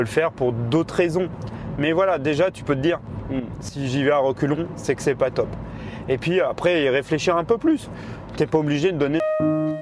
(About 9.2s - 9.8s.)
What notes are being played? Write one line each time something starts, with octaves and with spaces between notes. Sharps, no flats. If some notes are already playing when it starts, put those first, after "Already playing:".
Already playing: D#5
D#3